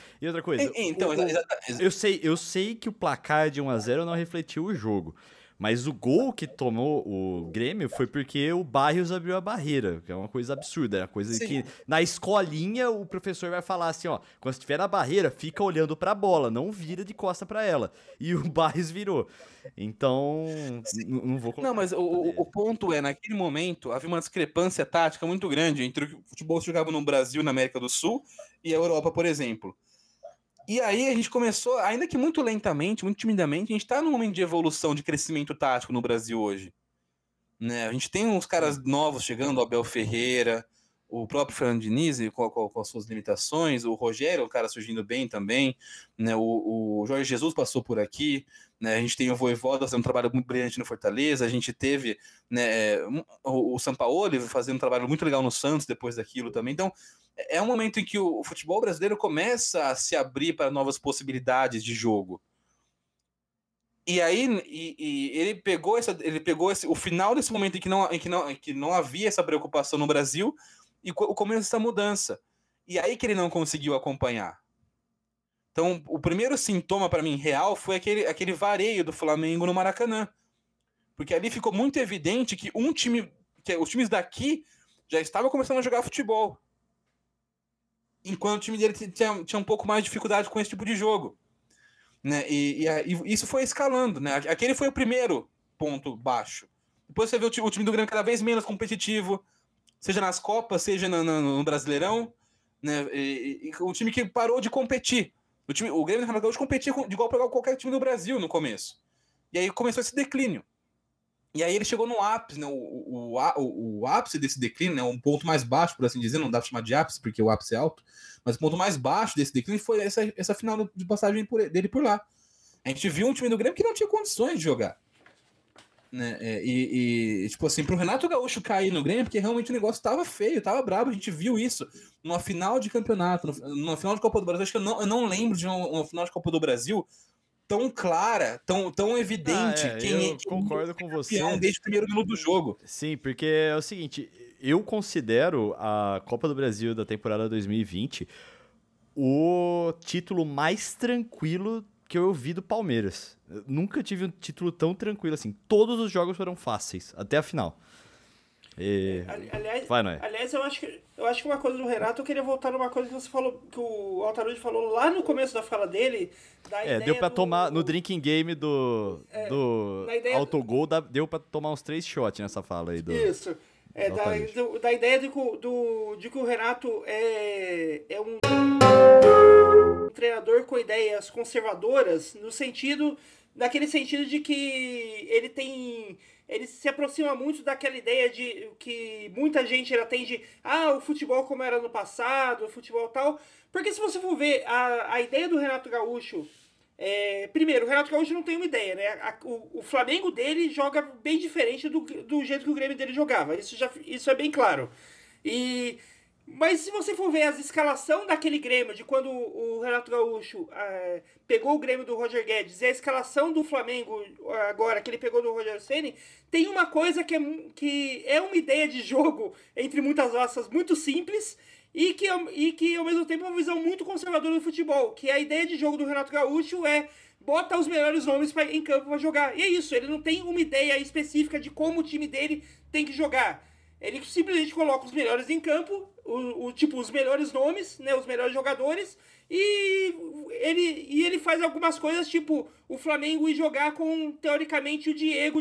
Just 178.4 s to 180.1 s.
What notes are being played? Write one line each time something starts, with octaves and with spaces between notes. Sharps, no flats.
C#4
G3 C4
F2 G#4